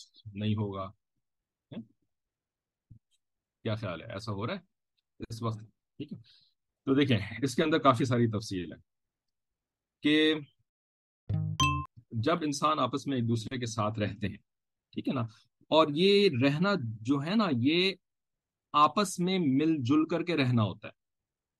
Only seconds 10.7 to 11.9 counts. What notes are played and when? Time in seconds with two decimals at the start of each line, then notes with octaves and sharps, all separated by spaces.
11.29 G#2 D#3
11.60 E2 C#3 D4 C6 E7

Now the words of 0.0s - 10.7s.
نہیں ہوگا۔ کیا خیال ہے؟ ایسا ہو رہا ہے؟ اس وقت، ٹھیک ہے۔ تو دیکھیں، اس کے اندر کافی ساری تفصیل ہے کہ